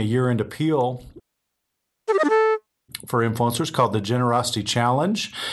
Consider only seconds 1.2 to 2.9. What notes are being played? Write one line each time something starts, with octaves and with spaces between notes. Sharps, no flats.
A4
G4
D#5
D4
A4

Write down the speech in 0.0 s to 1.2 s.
year end appeal